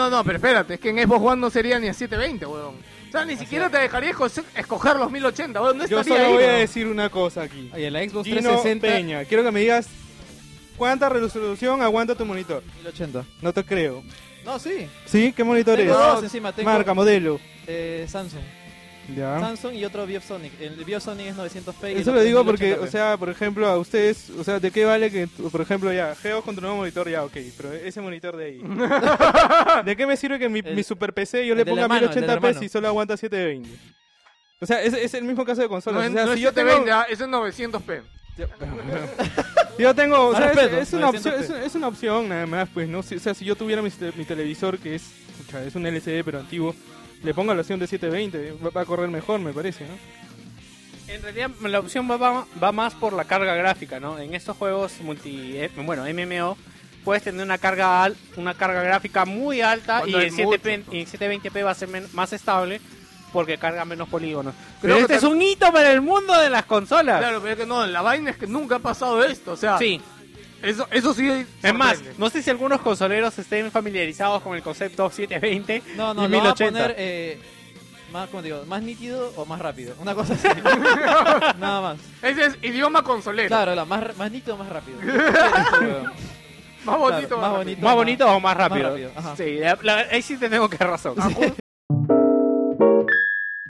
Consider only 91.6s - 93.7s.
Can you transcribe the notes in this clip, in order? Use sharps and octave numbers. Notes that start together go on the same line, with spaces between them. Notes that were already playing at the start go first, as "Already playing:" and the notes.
A#2 D3
C4 D4 G#4 A#4 E5
A3 E4 G4 A#4 C#5
G#6 A6